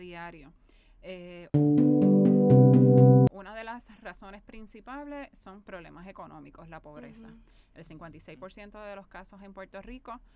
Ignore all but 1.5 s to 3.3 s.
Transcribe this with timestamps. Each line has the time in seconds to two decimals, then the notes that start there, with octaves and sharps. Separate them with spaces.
1.54 D3
1.78 B3
2.02 G3
2.25 B3
2.50 C3
2.73 B3
2.98 C3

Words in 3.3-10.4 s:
una de las razones principales son problemas económicos, la pobreza. El 56% de los casos en Puerto Rico